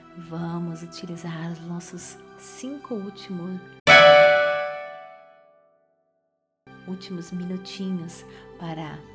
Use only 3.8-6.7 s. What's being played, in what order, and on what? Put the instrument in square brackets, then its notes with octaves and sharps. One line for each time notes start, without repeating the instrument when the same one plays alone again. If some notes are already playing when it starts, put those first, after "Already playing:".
[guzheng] D5 E5 F#5 G#5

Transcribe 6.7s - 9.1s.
últimos minutinhos para